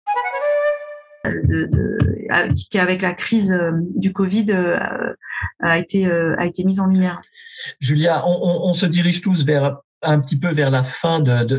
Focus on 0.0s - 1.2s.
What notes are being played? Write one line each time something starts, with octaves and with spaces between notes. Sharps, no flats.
G#5
B4
F#5
C#5
D5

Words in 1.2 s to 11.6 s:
de, de, qui, avec la crise du Covid, a, été, a été mise en lumière. Julia, on, on, se dirige tous vers un petit peu vers la fin de, de,